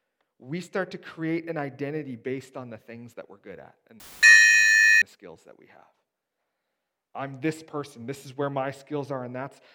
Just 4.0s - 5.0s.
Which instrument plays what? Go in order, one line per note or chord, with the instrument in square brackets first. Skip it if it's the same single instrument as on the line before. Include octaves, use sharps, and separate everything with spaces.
[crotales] A6 A#6 D#7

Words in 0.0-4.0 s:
we start to create an identity based on the things that we're good at and